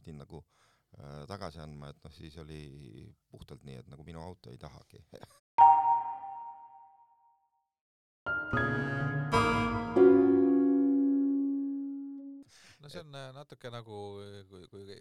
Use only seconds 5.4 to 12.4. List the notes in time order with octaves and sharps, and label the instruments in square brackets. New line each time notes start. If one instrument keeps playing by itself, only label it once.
[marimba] G5 A#5
[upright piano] F6
[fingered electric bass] A#2 B3 [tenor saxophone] C#3 [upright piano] D#6 G#6
[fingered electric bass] D3
[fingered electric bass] A1 G#2 [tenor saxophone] A#3 [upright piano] B5 D#6
[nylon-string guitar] C#4 F4 F#4 B4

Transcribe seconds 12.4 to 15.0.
No see on äh, natuke nagu kui, kui